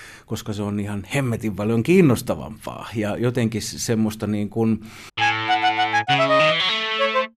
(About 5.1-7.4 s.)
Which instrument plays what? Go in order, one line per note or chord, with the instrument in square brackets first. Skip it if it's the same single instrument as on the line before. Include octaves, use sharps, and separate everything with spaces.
[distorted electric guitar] A2 [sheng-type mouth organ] G#5
[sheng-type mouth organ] F#5
F#5
F#5
G#5
[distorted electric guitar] C#3 [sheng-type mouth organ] F#5
[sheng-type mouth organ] E5
D#5
[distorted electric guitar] D#3
E3
F#3
A3
[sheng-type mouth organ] C#5
C5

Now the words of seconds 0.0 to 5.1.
koska se on ihan hemmetin paljon kiinnostavampaa ja jotenkin semmoista niin kuin